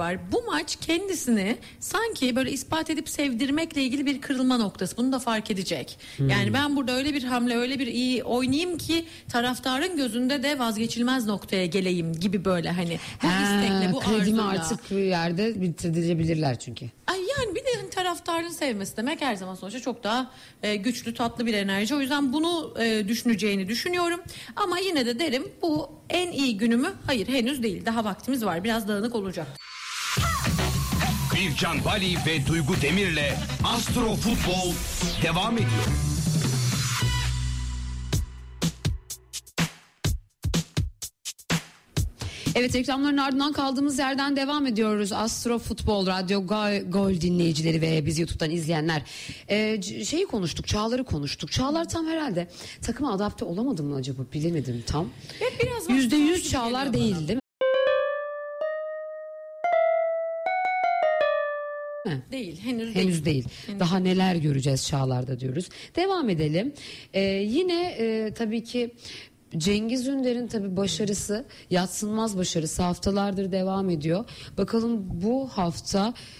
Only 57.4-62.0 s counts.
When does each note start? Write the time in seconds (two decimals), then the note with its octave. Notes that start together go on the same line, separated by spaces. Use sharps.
57.61 C5
57.74 C#5
57.87 D5
58.61 D#5
59.64 F5
59.73 E5
60.46 F#5
60.65 F#5
60.84 F5
61.03 D#5
61.21 D5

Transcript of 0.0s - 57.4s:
var. Bu maç kendisini sanki böyle ispat edip sevdirmekle ilgili bir kırılma noktası. Bunu da fark edecek. Hmm. Yani ben burada öyle bir hamle, öyle bir iyi oynayayım ki taraftarın gözünde de vazgeçilmez noktaya geleyim gibi böyle hani bu istekle, bu kredimi arzuyla. artık bir yerde bitirebilir çünkü. Ay yani bir de hani taraftarın sevmesi demek her zaman sonuçta çok daha e, güçlü tatlı bir enerji. O yüzden bunu e, düşüneceğini düşünüyorum. Ama yine de derim bu en iyi günümü hayır henüz değil. Daha vaktimiz var. Biraz dağınık olacak. Bircan Bali ve Duygu Demir'le Astro Futbol devam ediyor. Evet reklamların ardından kaldığımız yerden devam ediyoruz. Astro Futbol Radyo Gol, Gol dinleyicileri ve bizi YouTube'dan izleyenler. Ee, şeyi konuştuk, Çağlar'ı konuştuk. Çağlar tam herhalde takıma adapte olamadı mı acaba bilemedim tam. Yüzde yüz gibi Çağlar değil bana. değil